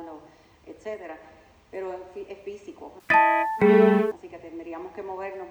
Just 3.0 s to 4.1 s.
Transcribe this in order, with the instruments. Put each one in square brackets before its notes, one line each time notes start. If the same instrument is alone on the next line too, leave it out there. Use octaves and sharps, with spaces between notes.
[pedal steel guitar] E4 D#5 [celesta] A5 A6
[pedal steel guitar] G3 [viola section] A3 [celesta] G#4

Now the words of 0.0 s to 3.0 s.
los, etcétera. Pero es, fí- es físico,